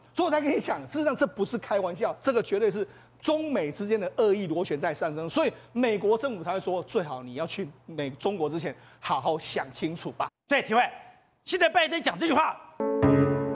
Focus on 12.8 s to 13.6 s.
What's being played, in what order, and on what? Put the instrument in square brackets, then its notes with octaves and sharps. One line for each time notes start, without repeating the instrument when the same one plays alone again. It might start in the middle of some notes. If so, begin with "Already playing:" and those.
Already playing: [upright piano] A3 C#4
[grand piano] C#2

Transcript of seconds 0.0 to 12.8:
所以我才跟你讲，事实上这不是开玩笑，这个绝对是中美之间的恶意螺旋在上升。所以美国政府才会说，最好你要去美中国之前好好想清楚吧。对，体会，现在拜登讲这句话